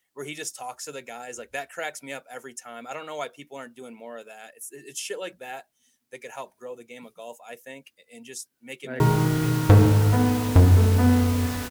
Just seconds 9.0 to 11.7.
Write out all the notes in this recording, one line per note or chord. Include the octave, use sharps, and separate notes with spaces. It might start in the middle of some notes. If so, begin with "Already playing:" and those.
Already playing: B2 D#3 G#3
G#2 A3
B3
F#2
A3
B3